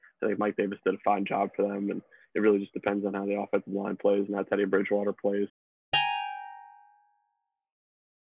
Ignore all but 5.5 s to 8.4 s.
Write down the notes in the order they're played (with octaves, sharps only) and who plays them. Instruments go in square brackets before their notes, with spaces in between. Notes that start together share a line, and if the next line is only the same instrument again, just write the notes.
[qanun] G5 G#5 A#5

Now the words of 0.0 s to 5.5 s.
I think Mike Davis did a fine job for them, and it really just depends on how the offensive line plays and how Teddy Bridgewater plays.